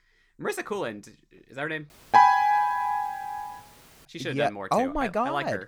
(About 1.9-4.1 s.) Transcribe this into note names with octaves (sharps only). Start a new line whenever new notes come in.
G5 G#5 B5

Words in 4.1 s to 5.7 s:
She should have Yeah. done more too. Oh my I, god, I like her.